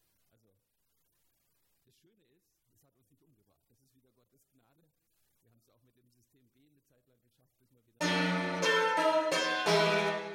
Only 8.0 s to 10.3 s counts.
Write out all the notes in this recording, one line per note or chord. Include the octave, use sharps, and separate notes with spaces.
F2 D4
A4 B4 C5
D#4
B3 C5
E3 G3 B4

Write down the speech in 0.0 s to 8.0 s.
Also, das Schöne ist, es hat uns nicht umgebracht. Das ist wieder Gottes Gnade. Wir haben es auch mit dem System B eine Zeit lang geschafft, bis wir wieder